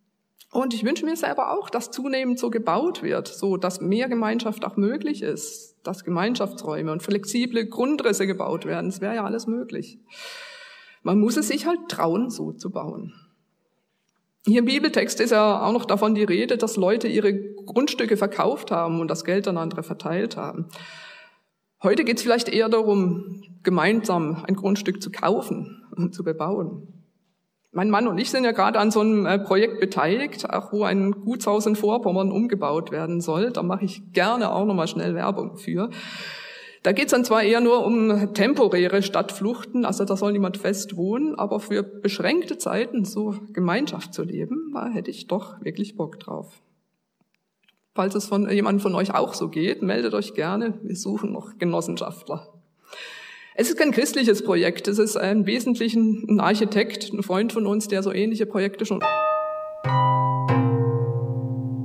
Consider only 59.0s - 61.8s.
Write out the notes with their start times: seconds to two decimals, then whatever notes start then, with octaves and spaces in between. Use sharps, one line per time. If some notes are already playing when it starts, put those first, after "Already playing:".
59.01 D#5 A5
59.84 C3 B5
60.48 A#2 C4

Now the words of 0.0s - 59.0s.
Und ich wünsche mir selber auch, dass zunehmend so gebaut wird, so dass mehr Gemeinschaft auch möglich ist, dass Gemeinschaftsräume und flexible Grundrisse gebaut werden. Es wäre ja alles möglich. Man muss es sich halt trauen, so zu bauen. Hier im Bibeltext ist ja auch noch davon die Rede, dass Leute ihre Grundstücke verkauft haben und das Geld an andere verteilt haben. Heute geht es vielleicht eher darum, gemeinsam ein Grundstück zu kaufen und zu bebauen. Mein Mann und ich sind ja gerade an so einem äh, Projekt beteiligt, auch wo ein Gutshaus in Vorpommern umgebaut werden soll. Da mache ich gerne auch nochmal schnell Werbung für. Da geht es dann zwar eher nur um temporäre Stadtfluchten, also da soll niemand fest wohnen, aber für beschränkte Zeiten so Gemeinschaft zu leben, da hätte ich doch wirklich Bock drauf. Falls es von jemandem von euch auch so geht, meldet euch gerne. Wir suchen noch Genossenschaftler. Es ist kein christliches Projekt. Es ist im Wesentlichen ein Architekt, ein Freund von uns, der so ähnliche Projekte schon